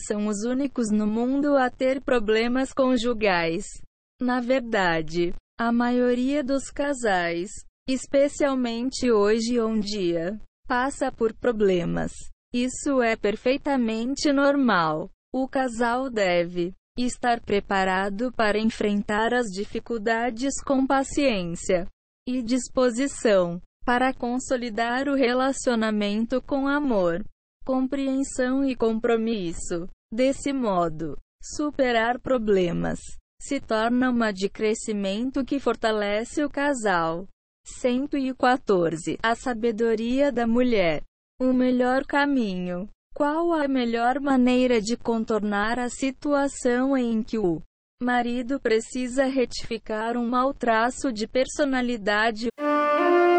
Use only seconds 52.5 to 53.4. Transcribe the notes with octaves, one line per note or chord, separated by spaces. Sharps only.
D4
F4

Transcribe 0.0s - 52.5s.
são os únicos no mundo a ter problemas conjugais. Na verdade, a maioria dos casais, especialmente hoje em dia, passa por problemas. Isso é perfeitamente normal. O casal deve estar preparado para enfrentar as dificuldades com paciência e disposição para consolidar o relacionamento com amor compreensão e compromisso. Desse modo, superar problemas se torna uma de crescimento que fortalece o casal. 114. A sabedoria da mulher. O melhor caminho. Qual a melhor maneira de contornar a situação em que o marido precisa retificar um mau traço de personalidade